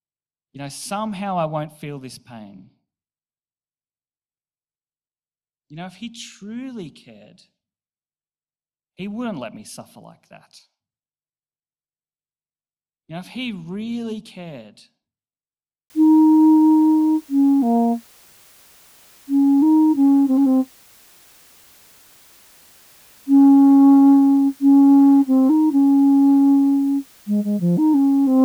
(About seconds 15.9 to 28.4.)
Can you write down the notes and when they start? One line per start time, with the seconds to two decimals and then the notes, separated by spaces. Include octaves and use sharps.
15.96 D#4
17.29 C#4
17.62 A#3
19.28 C#4
19.62 D#4
19.96 C#4
20.28 C4
20.37 C#4
20.46 C4
23.28 C#4
24.61 C#4
25.27 C4
25.49 D#4
25.72 C#4
27.27 G#3
27.44 G#3
27.60 F3
27.77 D#4
27.94 C#4
28.27 C4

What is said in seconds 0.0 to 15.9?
you know, somehow I won't feel this pain. You know, if He truly cared, He wouldn't let me suffer like that. You know, if He really cared,